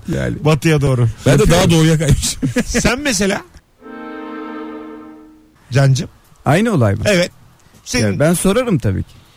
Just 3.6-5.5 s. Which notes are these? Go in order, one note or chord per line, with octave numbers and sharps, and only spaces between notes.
A#3 C4 D#4 A4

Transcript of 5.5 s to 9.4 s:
Cancım. Aynı olay mı? Evet. Senin, Yani ben sorarım tabii ki.